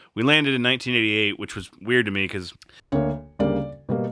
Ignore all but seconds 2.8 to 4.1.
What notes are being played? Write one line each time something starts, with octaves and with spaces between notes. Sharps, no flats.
D2 D3 A#3 C#5
D2 C#3 G3 A#3 D5
B2 G3 A#3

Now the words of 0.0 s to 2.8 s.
we landed in 1988, which was weird to me because